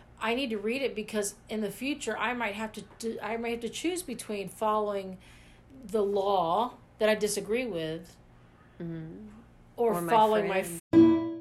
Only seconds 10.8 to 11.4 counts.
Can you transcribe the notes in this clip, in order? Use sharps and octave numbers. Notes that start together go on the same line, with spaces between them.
A#2 E4